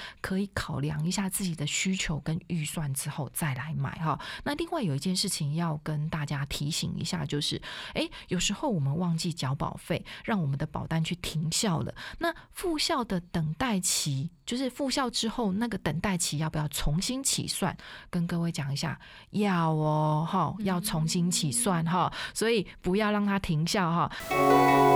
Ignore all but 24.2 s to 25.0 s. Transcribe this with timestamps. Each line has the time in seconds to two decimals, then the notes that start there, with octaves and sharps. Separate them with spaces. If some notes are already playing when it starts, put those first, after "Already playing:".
Already playing: E5
24.31 C#3 F#4
24.50 B4
24.68 F#4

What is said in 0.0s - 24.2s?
可以考量一下自己的需求跟预算之后再来买哈。那另外有一件事情要跟大家提醒一下，就是诶，有时候我们忘记缴保费，让我们的保单去停效了，那复效的等待期。就是复效之后那个等待期要不要重新起算？跟各位讲一下，要哦，哈，要重新起算哈，所以不要让它停效哈。